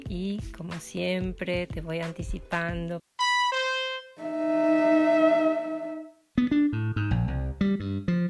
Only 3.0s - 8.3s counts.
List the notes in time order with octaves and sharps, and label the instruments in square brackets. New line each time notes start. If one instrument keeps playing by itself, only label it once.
[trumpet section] B5
C5
[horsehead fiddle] D#4 E5
[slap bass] B3
D4
A2
G#2
A#1
C2
G3
G2
F3